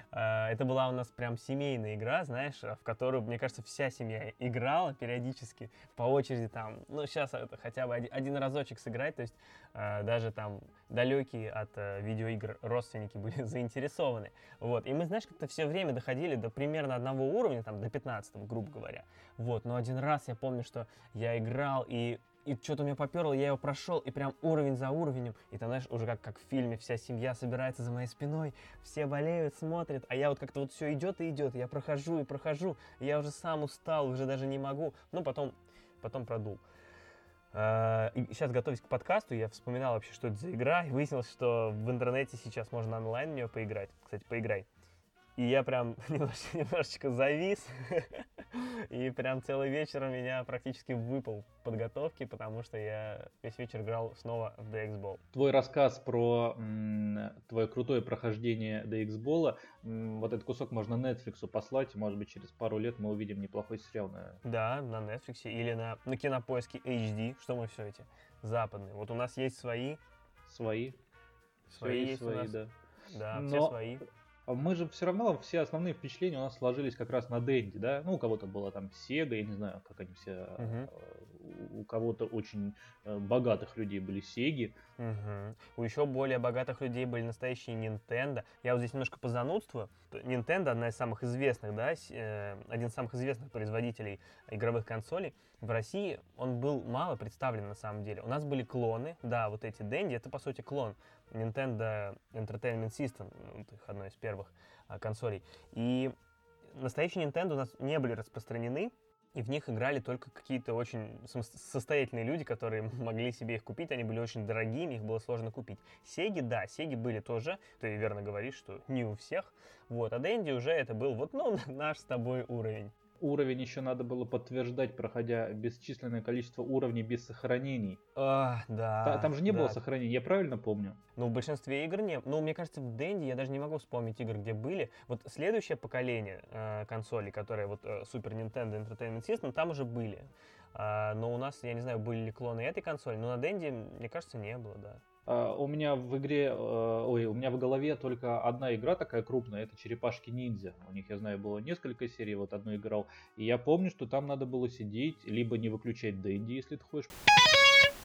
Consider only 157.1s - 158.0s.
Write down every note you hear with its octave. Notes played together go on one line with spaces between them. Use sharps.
G#5
B4
D#5
C#5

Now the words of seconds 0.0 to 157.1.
э, это была у нас прям семейная игра, знаешь, в которую, мне кажется, вся семья играла периодически по очереди там. Ну сейчас это хотя бы один, один разочек сыграть, то есть э, даже там далекие от э, видеоигр родственники были заинтересованы. Вот, и мы, знаешь, как-то все время доходили до примерно одного уровня, там, до 15 грубо говоря. Вот, но один раз я помню, что я играл, и, и что-то меня поперло, я его прошел, и прям уровень за уровнем, и там, знаешь, уже как, как в фильме, вся семья собирается за моей спиной, все болеют, смотрят, а я вот как-то вот все идет и идет, я прохожу и прохожу, и я уже сам устал, уже даже не могу, ну, потом, потом продул. И сейчас, готовясь к подкасту, я вспоминал вообще, что это за игра, и выяснилось, что в интернете сейчас можно онлайн в нее поиграть. Кстати, поиграй. И я прям немножечко, немножечко завис, и прям целый вечер у меня практически выпал в подготовке, потому что я весь вечер играл снова в DX Ball. Твой рассказ про м, твое крутое прохождение DX-бола, м, вот этот кусок можно Netflix послать, может быть через пару лет мы увидим неплохой сериал на Да, на Netflix или на, на кинопоиске HD, что мы все эти западные. Вот у нас есть свои, свои. свои Всё есть у свои, нас, да. да, все Но- свои. Мы же все равно, все основные впечатления у нас сложились как раз на Денди, да? Ну, у кого-то была там Сега, я не знаю, как они все... Э, У кого-то очень э, богатых людей были Сеги. Мгм. У еще более богатых людей были настоящие Nintendo. Я вот здесь немножко позанудствую. Nintendo одна из самых известных, да, э, один из самых известных производителей игровых консолей. В России он был мало представлен на самом деле. У нас были клоны, да, вот эти Dendy, это по сути клон Nintendo Entertainment System, вот их одной из первых а, консолей. И настоящие Nintendo у нас не были распространены, и в них играли только какие-то очень состоятельные люди, которые могли себе их купить. Они были очень дорогими, их было сложно купить. Сеги, да, Сеги были тоже, ты верно говоришь, что не у всех. Вот, а Дэнди уже это был вот, ну, наш с тобой уровень. Уровень еще надо было подтверждать, проходя бесчисленное количество уровней без сохранений. А, да. Та- там же не да. было сохранений, я правильно помню? Ну, в большинстве игр не... Ну, мне кажется, в Дэнди я даже не могу вспомнить игр, где были. Вот следующее поколение э, консолей, которые вот э, Super Nintendo Entertainment System, там уже были. А, но у нас, я не знаю, были ли клоны этой консоли, но на Дэнди, мне кажется, не было, да. А, У меня в игре, э, ой, у меня в голове только одна игра такая крупная, это Черепашки Ниндзя. У них, я знаю, было несколько серий, вот одну играл. И я помню, что там надо было сидеть, либо не выключать Дэнди, если ты хочешь